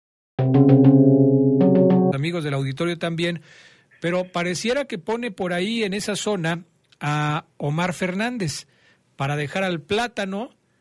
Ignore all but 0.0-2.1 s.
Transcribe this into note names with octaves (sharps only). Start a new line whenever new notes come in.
C3
C#3
C3
C#3
F#3
F#3
F#3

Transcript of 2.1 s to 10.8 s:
amigos del auditorio también, pero pareciera que pone por ahí en esa zona a Omar Fernández para dejar al plátano,